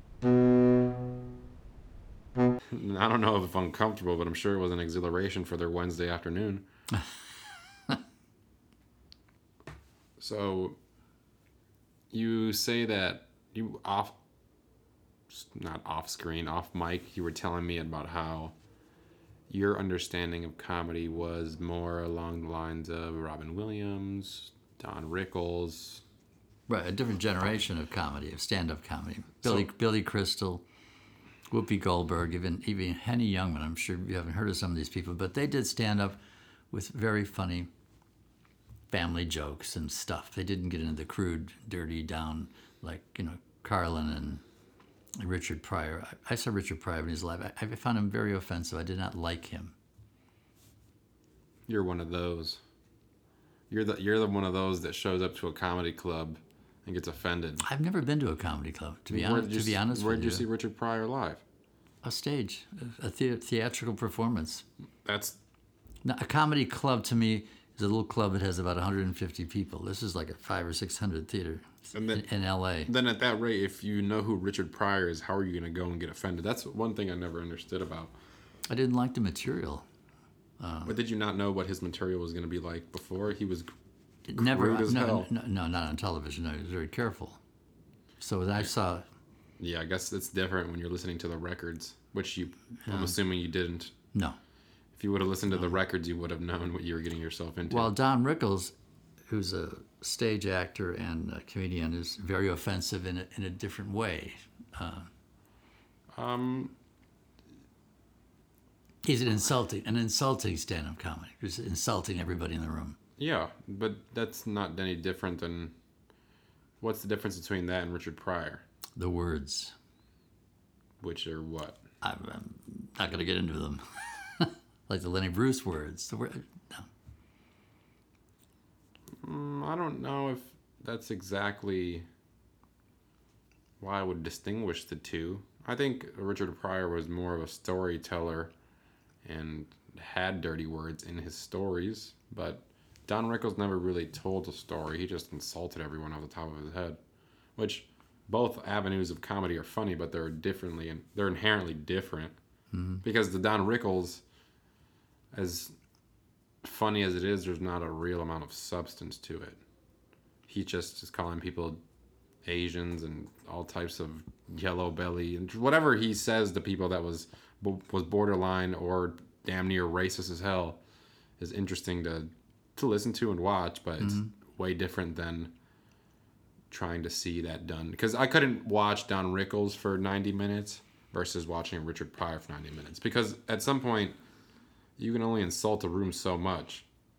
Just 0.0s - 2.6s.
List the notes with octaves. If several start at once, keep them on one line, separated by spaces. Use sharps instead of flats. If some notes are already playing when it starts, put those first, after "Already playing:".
B2
B2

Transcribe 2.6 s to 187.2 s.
I don't know if uncomfortable, but I'm sure it was an exhilaration for their Wednesday afternoon. so, you say that you off, not off screen, off mic, you were telling me about how your understanding of comedy was more along the lines of Robin Williams, Don Rickles. Right, a different generation of comedy, of stand-up comedy. Billy So- Billy Crystal, Whoopi Goldberg, even even Henny Youngman. I'm sure you haven't heard of some of these people, but they did stand-up with very funny family jokes and stuff. They didn't get into the crude, dirty, down like you know Carlin and Richard Pryor. I, I saw Richard Pryor in his life. I, I found him very offensive. I did not like him. You're one of those. You're the you're the one of those that shows up to a comedy club and gets offended. I've never been to a comedy club, to be Where honest. you To be honest where did you, see Richard Pryor live? a stage, a, thea- theatrical performance. That's Now, a comedy club to me is a little club that has about 150 people. This is like a five or six hundred theater then- in, in L.A. then at that rate, if you know who Richard Pryor is, how are you going to go and get offended? That's one thing I never understood about. I didn't like the material. Uh, but did you not know what his material was going to be like before? He was never, no, no, no, not on television. No, he was very careful. So I saw, yeah. I guess it's different when you're listening to the records, which you I'm assuming you didn't. no. If you would have listened to the records, you would have known what you were getting yourself into. Well, Don Rickles, who's a stage actor and a comedian, is very offensive in a, in a different way. um, He's an insulting, an insulting stand-up comic. He's insulting everybody in the room. Yeah, but that's not any different than. What's the difference between that and Richard Pryor? The words. Which are what? I'm, I'm not going to get into them. like the Lenny Bruce words. The word, no. Mm, I don't know if that's exactly why I would distinguish the two. I think Richard Pryor was more of a storyteller and had dirty words in his stories, but Don Rickles never really told a story. He just insulted everyone off the top of his head, which both avenues of comedy are funny, but they're differently and they're inherently different mm-hmm. because the Don Rickles, as funny as it is, there's not a real amount of substance to it. He just is calling people Asians and all types of yellow belly and whatever he says to people that was was borderline or damn near racist as hell is interesting to to listen to and watch, but it's mm-hmm. way different than trying to see that done. Because I couldn't watch Don Rickles for 90 minutes versus watching Richard Pryor for 90 minutes. Because at some point, you can only insult a room so much.